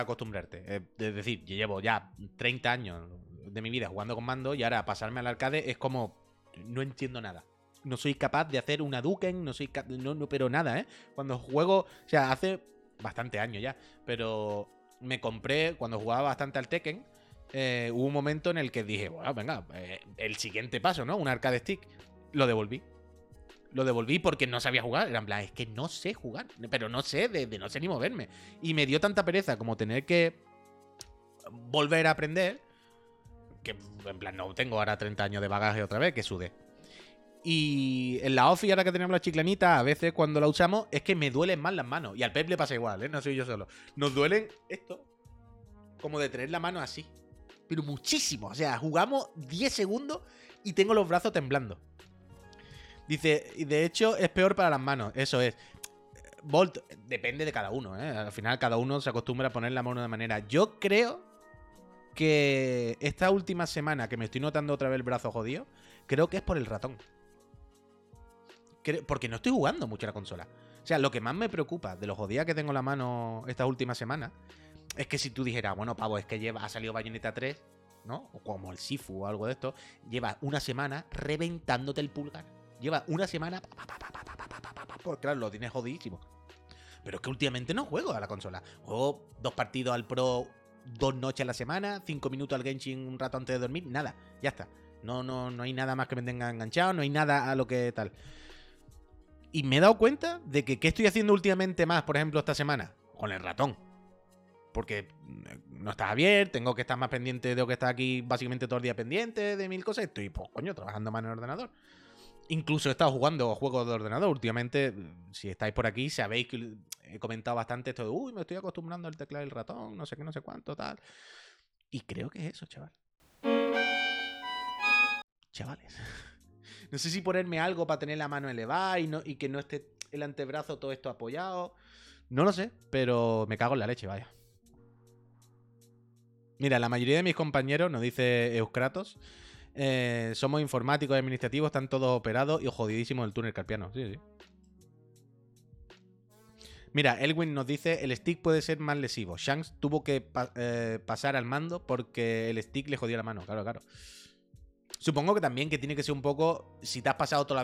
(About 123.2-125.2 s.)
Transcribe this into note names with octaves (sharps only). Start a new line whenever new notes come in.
A#3 C#4
F#5 G5
B5
G#5 D#6